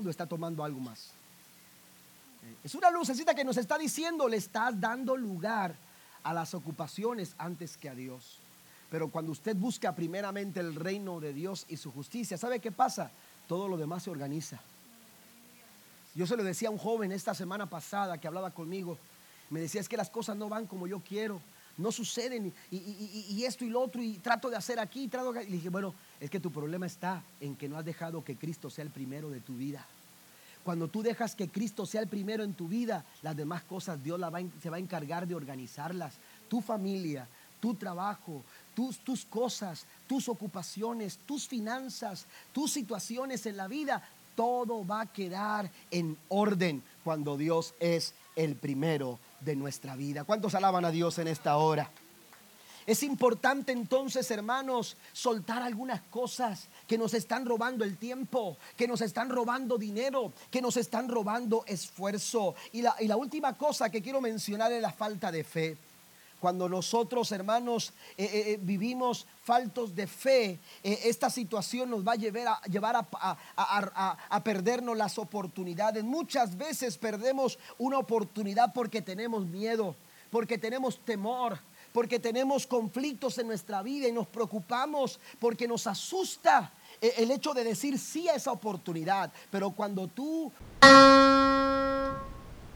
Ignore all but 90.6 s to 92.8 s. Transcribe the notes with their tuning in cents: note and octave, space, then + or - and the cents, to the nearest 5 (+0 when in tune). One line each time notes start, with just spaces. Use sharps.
C#4 -40